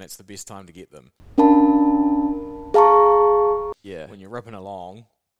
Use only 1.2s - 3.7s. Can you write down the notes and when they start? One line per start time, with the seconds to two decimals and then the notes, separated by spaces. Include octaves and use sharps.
1.38 C#4 D4 A#4 F5 A5 B5
2.74 G#4 F5 A5 A#5 C#6